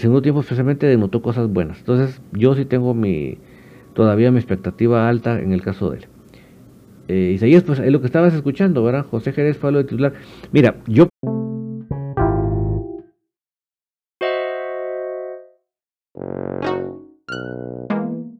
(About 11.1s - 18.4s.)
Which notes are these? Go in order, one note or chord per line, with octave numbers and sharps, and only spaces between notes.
C3 A3
C#3
G#1 A#2 E4 F4 G4
F#4 C5 D#5 E5 F#5
F#1
C#4 D#4 F#4
B1 F6 F#6
E3 G#3 A#3 B3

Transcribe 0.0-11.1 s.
segundo tiempo especialmente denotó cosas buenas. Entonces yo sí tengo mi, todavía mi expectativa alta en el caso de él. Eh, Isaías, pues es lo que estabas escuchando, ¿verdad? José Jerez Pablo de titular. Mira, yo